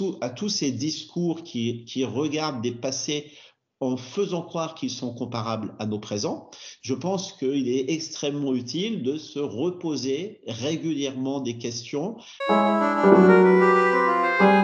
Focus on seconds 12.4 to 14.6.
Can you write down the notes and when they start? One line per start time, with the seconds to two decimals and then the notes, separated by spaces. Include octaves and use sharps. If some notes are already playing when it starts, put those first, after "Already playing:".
Already playing: C#5
12.48 G#3 E4
12.65 E4
12.80 D4
12.96 D4
13.03 G3
13.12 F#3 D4
13.28 A#4
13.44 B4
13.60 G4
13.75 B4
13.92 C4
14.07 F4
14.23 C5
14.39 G3 G#4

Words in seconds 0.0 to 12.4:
tous ces discours qui, regardent des passés en faisant croire qu'ils sont comparables à nos présents, je pense qu'il est extrêmement utile de se reposer régulièrement des questions